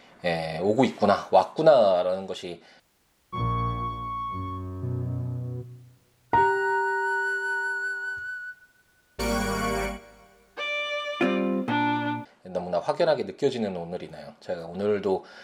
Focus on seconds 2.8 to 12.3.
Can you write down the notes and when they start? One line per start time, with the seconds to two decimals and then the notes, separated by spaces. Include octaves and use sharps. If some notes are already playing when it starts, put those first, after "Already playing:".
3.32 A#1 A#2 C#6
4.30 F#2
4.82 B2
6.33 G4 A#5 F#6
9.19 G#1 G3 A#3 C#6 F#6 D7
10.57 D5
11.21 G3 C4 F4
11.68 A#2 D4